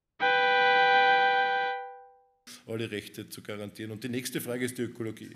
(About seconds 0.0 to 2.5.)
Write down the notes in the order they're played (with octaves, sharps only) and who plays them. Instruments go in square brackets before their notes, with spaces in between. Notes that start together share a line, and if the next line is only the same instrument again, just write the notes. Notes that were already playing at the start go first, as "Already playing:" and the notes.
[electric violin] B4 G5